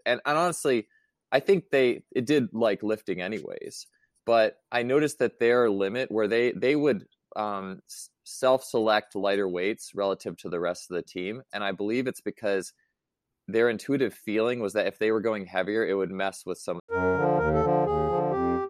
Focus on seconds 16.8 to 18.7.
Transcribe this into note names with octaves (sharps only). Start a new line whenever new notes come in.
F#2 A#4
D3 F3
D#2 A#4
A4
D3 F3
D#2 G#4
D3 F3
F2 G4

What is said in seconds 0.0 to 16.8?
And, and honestly, I think they it did like lifting anyways. But I noticed that their limit where they they would um, self select lighter weights relative to the rest of the team, and I believe it's because their intuitive feeling was that if they were going heavier, it would mess with some